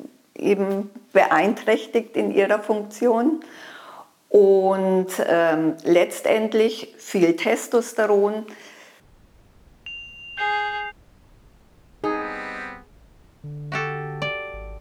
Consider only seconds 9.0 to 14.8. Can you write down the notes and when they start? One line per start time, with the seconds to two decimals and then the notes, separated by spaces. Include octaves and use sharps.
9.86 F7
10.37 G#4 G6 C7 F7
12.04 G3 B3 C4 D#4 G#4
13.44 D3
13.72 F#4 G4 A4
14.22 D5
14.53 G#1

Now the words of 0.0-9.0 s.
eben beeinträchtigt in ihrer Funktion. Und ähm, letztendlich viel Testosteron